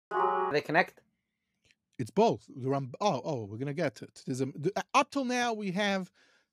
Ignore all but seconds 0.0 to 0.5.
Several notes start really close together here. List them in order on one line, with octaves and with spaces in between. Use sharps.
G#3 F#4 G4 F#3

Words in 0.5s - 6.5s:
they connect? It's both. The Ram. Oh, oh, we're gonna get to it. There's a, up till now we have